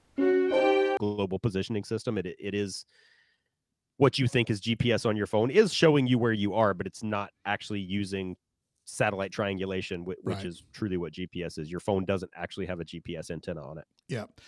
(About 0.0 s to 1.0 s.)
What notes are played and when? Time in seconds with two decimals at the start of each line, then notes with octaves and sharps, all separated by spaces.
0.18 C#4 F#4
0.51 D#4 G4 C5 G5 A5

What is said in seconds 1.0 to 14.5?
Global positioning system. It it is what you think is GPS on your phone is showing you where you are, but it's not actually using satellite triangulation, which, which is truly what GPS is. Your phone doesn't actually have a GPS antenna on it. Yeah.